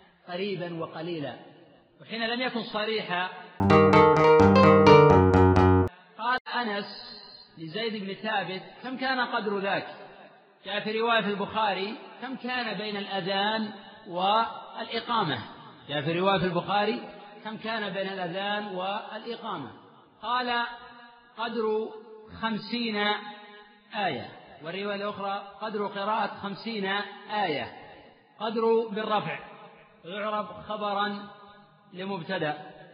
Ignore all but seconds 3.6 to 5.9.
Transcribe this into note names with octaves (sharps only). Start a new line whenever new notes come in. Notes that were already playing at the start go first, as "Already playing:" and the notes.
Already playing: G2
D#3 G4
D#3 A4
D#3
A#4
G2
C5
D#3
D3 A#4
F#2
F#2
F#2